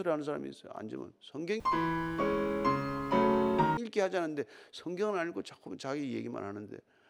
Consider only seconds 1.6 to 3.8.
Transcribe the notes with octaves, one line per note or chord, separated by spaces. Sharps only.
C6
E3 B5
G#3 C#4 C#6
C#3 C6
F#3 A3 C#4 B5
D#3 A#5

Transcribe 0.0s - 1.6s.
소리 하는 사람이 있어요. 앉으면 성경